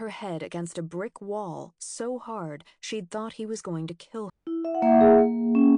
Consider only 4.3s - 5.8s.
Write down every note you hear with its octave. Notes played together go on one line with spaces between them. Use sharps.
E4
E5
F#5
A#3 E5
G#4
A#3
C#4